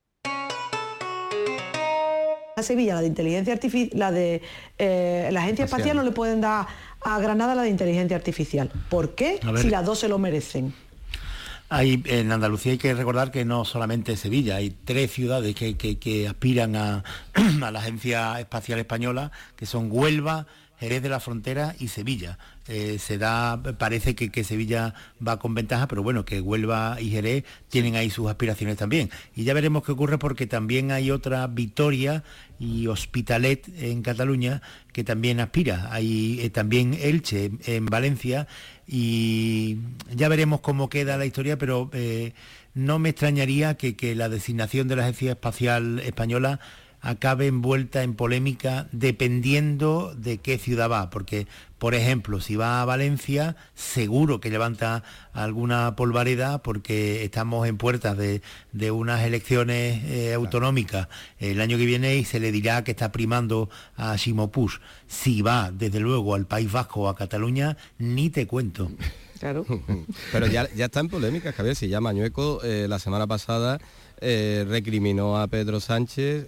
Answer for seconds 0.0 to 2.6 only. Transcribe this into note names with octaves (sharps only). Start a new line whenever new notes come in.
C#4
B4
A4
F#4
G#3
C4
F#3
D#4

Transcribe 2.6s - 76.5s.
a Sevilla la de inteligencia artificial, la de eh, la agencia espacial no le pueden dar a Granada la de inteligencia artificial. ¿Por qué? Si las dos se lo merecen. Hay, en Andalucía hay que recordar que no solamente Sevilla, hay tres ciudades que, aspiran a, a la Agencia Espacial Española, que son Huelva, Jerez de la Frontera y Sevilla. Eh, se da, parece que, Sevilla va con ventaja, pero bueno, que Huelva y Jerez tienen ahí sus aspiraciones también. Y ya veremos qué ocurre porque también hay otra Vitoria y Hospitalet en Cataluña que también aspira. Hay eh, también Elche en Valencia y ya veremos cómo queda la historia, pero eh, no me extrañaría que, que la designación de la Agencia Espacial Española acabe envuelta en polémica dependiendo de qué ciudad va, porque, por ejemplo, si va a Valencia, seguro que levanta alguna polvareda porque estamos en puertas de, unas elecciones eh, autonómicas el año que viene y se le dirá que está primando a Simopus. Si va, desde luego, al País Vasco o a Cataluña, ni te cuento. Claro. Pero ya, ya está en polémica, Javier, si ya Mañueco eh, la semana pasada eh, recriminó a Pedro Sánchez